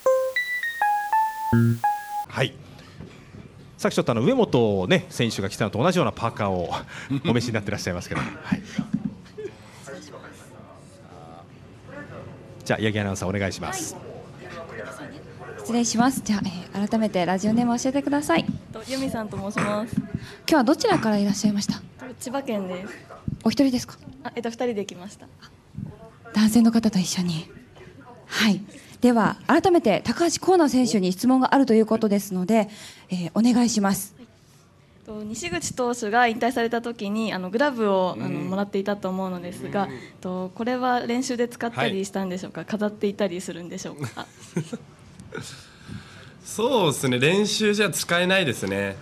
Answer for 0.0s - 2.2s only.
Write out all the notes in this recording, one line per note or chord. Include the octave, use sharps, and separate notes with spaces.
C5
B6
A#6
G#5
A5
A#2
G#5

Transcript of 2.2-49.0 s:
はい。さっきちょっとあの上本、ね、選手が来たのと同じようなパーカーをお召しになってらっしゃいますけど、はい、じゃあ八木アナウンサーお願いします、失礼します。じゃあ、えー改めてラジオネーム教えてください。と由美さんと申します。今日はどちらからいらっしゃいました？と千葉県です。お一人ですか？あ、えっと二人で来ました。男性の方と一緒に。はい。では改めて高橋光成選手に質問があるということですので、えーお願いします。と西口投手が引退された時にあのグラブをあのもらっていたと思うのですが、とこれは練習で使ったりしたんでしょうか？飾っていたりするんでしょうか？そうですね。練習じゃ使えないですね。